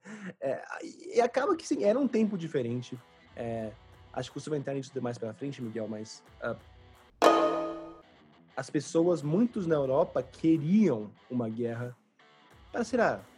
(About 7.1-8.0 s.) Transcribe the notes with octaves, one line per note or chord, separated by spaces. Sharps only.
E3 F4 D#5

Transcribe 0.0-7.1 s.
é, e acaba que, sim, era um tempo diferente. É, acho que você vai entrar nisso mais pela frente, Miguel, mas uh,